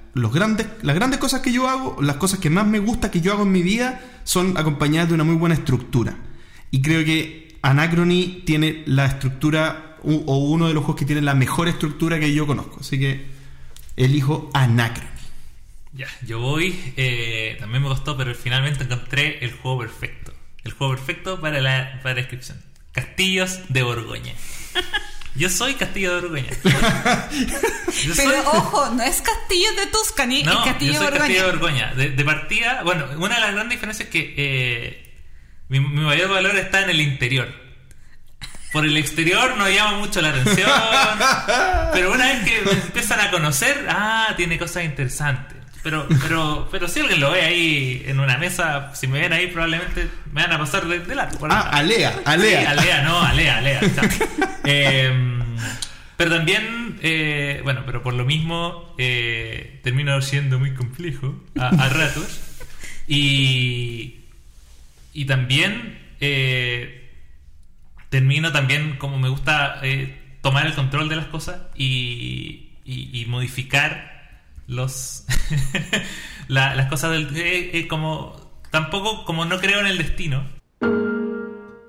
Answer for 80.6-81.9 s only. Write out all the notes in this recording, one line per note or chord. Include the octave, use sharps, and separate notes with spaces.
G#3 A#3 F6